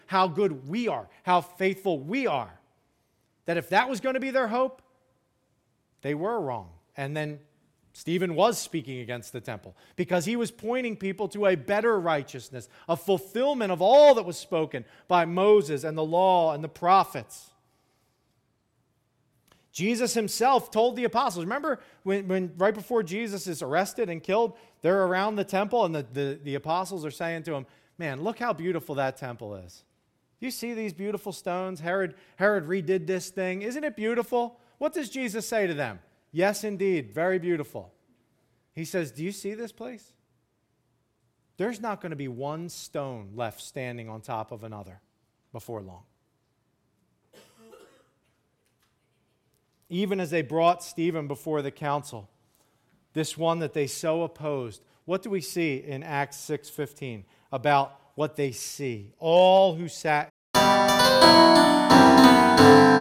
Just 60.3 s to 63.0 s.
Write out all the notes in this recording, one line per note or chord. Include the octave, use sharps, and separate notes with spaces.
B2 G3 D5
D5
B4
C5
B2 F#3 E4
D4
F#2 E3 G3 C4
C4
B3
G2 D3 G3 C4